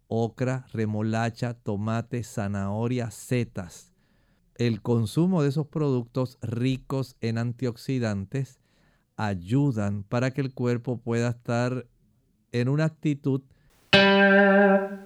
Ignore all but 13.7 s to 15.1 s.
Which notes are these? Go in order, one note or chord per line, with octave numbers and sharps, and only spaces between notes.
G3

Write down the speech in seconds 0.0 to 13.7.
ocra, remolacha, tomate, zanahoria, setas. El consumo de esos productos ricos en antioxidantes ayudan para que el cuerpo pueda estar en una actitud